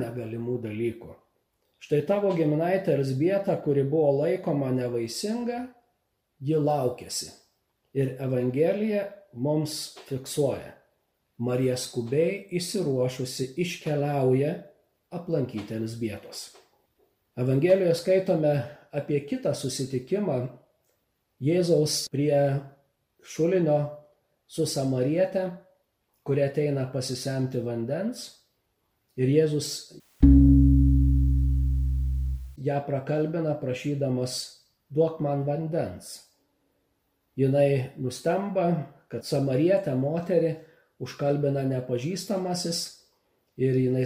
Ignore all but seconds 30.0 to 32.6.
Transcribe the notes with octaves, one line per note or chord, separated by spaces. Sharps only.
C2 C#4